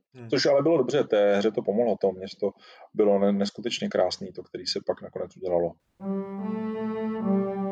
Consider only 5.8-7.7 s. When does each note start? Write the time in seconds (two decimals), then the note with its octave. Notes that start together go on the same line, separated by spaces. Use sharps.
6.02 G3
6.42 A3
7.24 G3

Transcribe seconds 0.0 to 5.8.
Hmm. Což ale bylo dobře, té hře to pomohlo, to město bylo neskutečně krásný, to, který se pak nakonec udělalo.